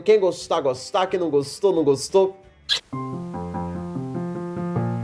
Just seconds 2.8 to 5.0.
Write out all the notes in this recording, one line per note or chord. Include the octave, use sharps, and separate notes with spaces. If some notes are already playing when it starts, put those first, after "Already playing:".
C3 C6
F3
F2
F2
F3
C3
F3
F3
F3
A#2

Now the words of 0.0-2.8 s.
Quem gostar, gostar. Quem não gostou, não gostou